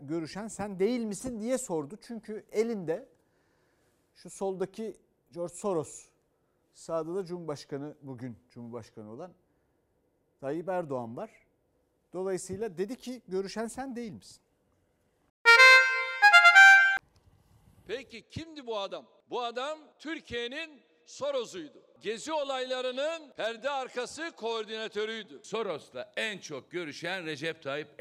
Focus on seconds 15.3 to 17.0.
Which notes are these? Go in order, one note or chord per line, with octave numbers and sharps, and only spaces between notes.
A#4
C5
G#5
F5
F5
G5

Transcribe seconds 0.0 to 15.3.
görüşen sen değil misin diye sordu. Çünkü elinde şu soldaki George Soros, sağda da Cumhurbaşkanı bugün Cumhurbaşkanı olan Tayyip Erdoğan var. Dolayısıyla dedi ki görüşen sen değil misin?